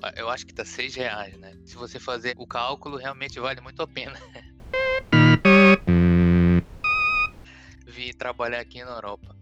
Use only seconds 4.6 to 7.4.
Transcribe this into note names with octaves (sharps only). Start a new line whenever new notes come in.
C5
A#2 D#3 B5 F6
G3 C#5 D#6
F2
D#6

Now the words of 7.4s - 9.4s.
vir trabalhar aqui na Europa.